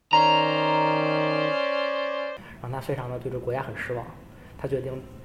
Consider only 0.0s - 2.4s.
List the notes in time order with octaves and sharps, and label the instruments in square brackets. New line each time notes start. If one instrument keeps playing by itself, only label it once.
[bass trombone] D#3 [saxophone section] C#4 C5 D5 [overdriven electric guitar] A#5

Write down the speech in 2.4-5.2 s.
让他非常的对这国家很失望，他决定